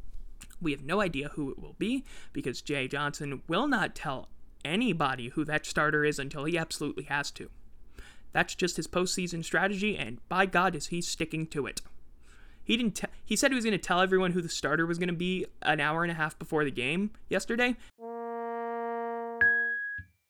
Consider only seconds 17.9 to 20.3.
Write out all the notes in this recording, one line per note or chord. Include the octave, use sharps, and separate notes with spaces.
A#3
G#6